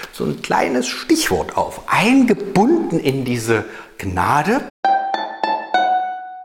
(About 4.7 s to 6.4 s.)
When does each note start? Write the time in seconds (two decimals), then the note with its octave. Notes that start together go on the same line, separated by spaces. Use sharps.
4.84 G5
5.14 A5
5.43 A5
5.74 F#5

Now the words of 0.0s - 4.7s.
so ein kleines Stichwort auf. Eingebunden in diese Gnade.